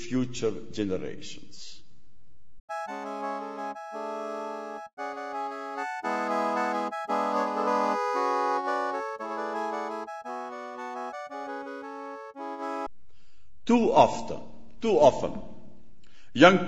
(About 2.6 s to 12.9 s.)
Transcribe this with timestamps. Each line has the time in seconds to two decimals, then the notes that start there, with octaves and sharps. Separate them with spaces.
2.70 E5 G#5
2.88 G#3 C#4 G#4 F#5 A5
3.05 E5 G#5
3.22 C#5 E5
3.41 A4
3.58 E5 G#5
3.75 E5 G#5
3.93 A3 D4 G#4
4.98 C#4 G#4 D5 F#5
5.16 D5 F#5
5.34 E5 G#5
5.51 E5 G#5
5.77 F#5 A5
6.03 G#3 B3 E4 G#4 F#5 A5
6.30 E5 G#5
6.56 F#5 A5
6.74 E5 G#5
6.91 E5 G#5
7.08 G#3 B3 D4 G#4 E5 G#5
7.35 C#5
7.45 B4
7.56 A4
7.66 G#4 B4
8.14 C#4 F#4
8.67 B4 D5
8.93 A4 C#5
9.19 A3 E4 G#4 A4 C#5
9.30 C#5
9.37 B4 D5
9.54 E5 G#5
9.72 D5 F#5
9.90 E5 G#5
10.07 E5 G#5
10.25 B3 F#4 E5 G#5
10.51 D5 F#5
10.78 F#5 A5
10.95 E5 G#5
11.12 D5 F#5
11.30 C#4 G#4 D5 F#5
11.47 G#4 B4
11.66 G#4 B4
11.83 A4 C#5
12.35 C#4 E4 G#4
12.62 E5 G#5